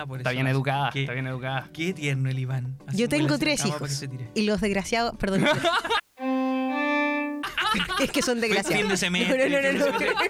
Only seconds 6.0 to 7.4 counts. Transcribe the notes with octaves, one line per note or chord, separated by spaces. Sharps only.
C4
D4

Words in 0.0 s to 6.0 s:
Ah, por está eso bien no educada, ¿Qué? está bien educada. Qué tierno el Iván. Así Yo tengo tres hijos y los desgraciados, perdón,